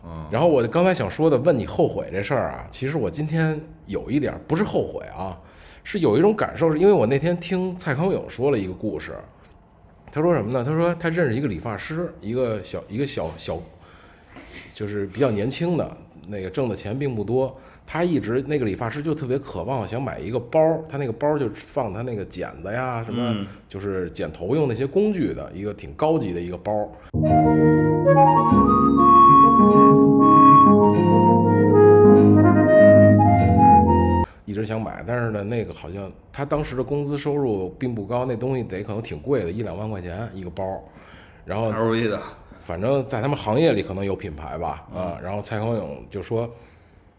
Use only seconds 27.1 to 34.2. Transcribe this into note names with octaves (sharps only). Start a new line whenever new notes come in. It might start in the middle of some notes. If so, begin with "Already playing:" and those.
D#2
D#5
D#2 F5
D#2 A#4
D#3
F4
F4
D#3 C#5
G#5
F4 A#5
A#3 C#6
C#2
C#6
A#3 D#6
C#3
F4 C#6
F4
C#3
A#3
G#3
C#3
C#3
C#3
D#4 C#6
C#3
C#3
G#3
G#2 A#5
F3
A#3
A#3
G#2 A#4
G#2
A#4
F3 G#4
A#3
G#1
G#2
G#2 D#4
F4
G#1
D#4
G#2 D#5
G#1
G#1
G#1
G#5
F1 F5
F1
F1 G#5
F1
F3 A#5